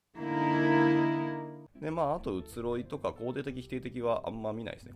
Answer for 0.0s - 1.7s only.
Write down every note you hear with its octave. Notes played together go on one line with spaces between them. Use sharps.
D3 A#3 D#4 E4